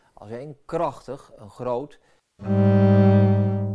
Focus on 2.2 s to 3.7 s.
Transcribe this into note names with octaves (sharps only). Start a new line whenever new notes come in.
G#2 G3